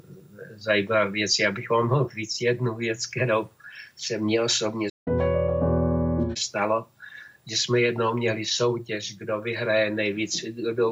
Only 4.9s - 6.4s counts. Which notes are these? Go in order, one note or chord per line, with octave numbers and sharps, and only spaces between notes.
E2 B2 B4
C#5
D5
C#5
E2 B2
A#2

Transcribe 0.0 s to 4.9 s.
zajímavé věci. Já bych vám mohl říct jednu věc, kterou se mně osobně